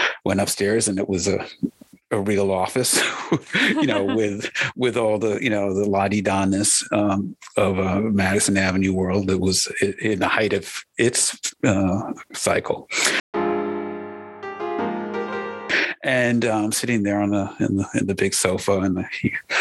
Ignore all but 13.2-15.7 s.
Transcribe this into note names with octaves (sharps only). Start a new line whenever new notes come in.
G#1 G2 F3 G#3 F4 G#4
G4
F4 G#4
G#2 F3 A#3
G4 A#4
C5
G4 A#4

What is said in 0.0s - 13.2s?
went upstairs and it was a a real office, you know, with with all the you know the la di donness um, of uh, Madison Avenue world that was in the height of its uh, cycle,